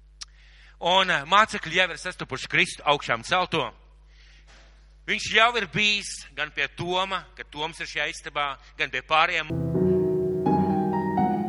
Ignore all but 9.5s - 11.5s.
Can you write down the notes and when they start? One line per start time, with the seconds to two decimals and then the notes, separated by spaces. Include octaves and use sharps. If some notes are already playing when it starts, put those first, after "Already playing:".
Already playing: E2 C3 E3
9.74 F#2 D#3 F#3
10.46 F#2 D#3 G3 G#5
10.70 G5
10.93 A#5
11.17 G#2 F3 F#5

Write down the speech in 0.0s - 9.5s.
Un eh, mācekļi jau ir sastapuši Kristu augšām celto. Viņš jau ir bijis gan pie Toma, kad Toms ir šajā istabā, gan pie pārējiem